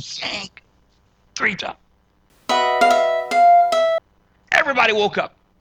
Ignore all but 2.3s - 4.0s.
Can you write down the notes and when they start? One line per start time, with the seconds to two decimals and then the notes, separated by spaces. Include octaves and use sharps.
2.49 F#4 B4 D#5 E5
2.81 F5
2.90 E5
3.31 F5
3.72 E5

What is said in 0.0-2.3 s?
yank three times.